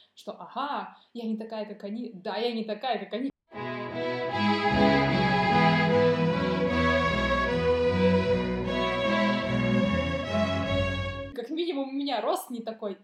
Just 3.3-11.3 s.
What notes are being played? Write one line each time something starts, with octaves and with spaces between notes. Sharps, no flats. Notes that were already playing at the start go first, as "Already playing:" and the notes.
B2 G#3 E4
B2 B3 E4
G#2 G#3 E4 G#4
C#2 C#3 G#3 B3 E4
B2 F#3 E4 G#4
G#2 E3 B3 E4
G#2 E3 B3 E4 B4
E2 B2 F#3 C#4 E4
E2 E3 B3 E4 C#5
B1 B2 G#3 E4
E2 E3 B3 B4
F#2 F#3 E4
B1 B2 F#3
B2 B3 E4 C#5
B2 G#3 E4
B1 B2 G#3 C#5
E2 C#3 E3
F#2 C#3 E3 G#3 C#4 E5
G#1 F#2 C#3 C#5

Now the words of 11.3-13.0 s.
Как минимум у меня рост не такой.